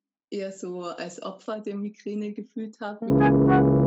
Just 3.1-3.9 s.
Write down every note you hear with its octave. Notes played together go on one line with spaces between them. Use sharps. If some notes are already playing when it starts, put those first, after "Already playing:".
Already playing: C#2 C#3 E3 A#3
G#4 G#5
F#4 F#5